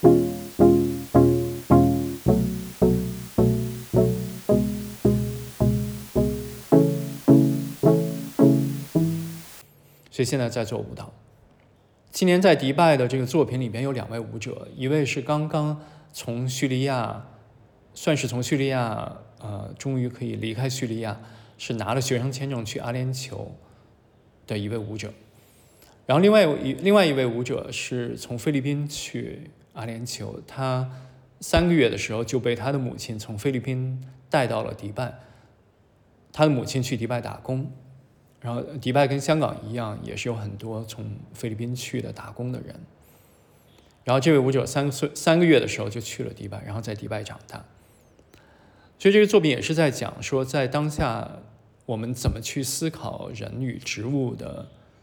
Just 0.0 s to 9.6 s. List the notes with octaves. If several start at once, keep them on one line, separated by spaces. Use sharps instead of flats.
E2 B2 G#3 C#4 F4
E2 B2 G#3 C#4 F4
E2 B2 G#3 C#4 F4
E2 B2 G#3 C#4 F4
C2 B2 F#3 A3
C2 B2 F#3 A3
C2 B2 F#3 A3
C2 B2 F#3 A3
C#2 B2 G#3
C#2 B2 G#3
C#2 B2 G#3
C#2 B2 G#3
C#3 E3 A3 C#4
C#3 E3 A3 C#4
C#3 E3 A3 C#4
C#3 E3 A3 C#4
G#1 G#2 E3